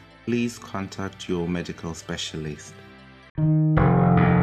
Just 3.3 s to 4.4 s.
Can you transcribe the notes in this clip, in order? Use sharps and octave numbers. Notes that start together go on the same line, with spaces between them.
D#3
F1
D#2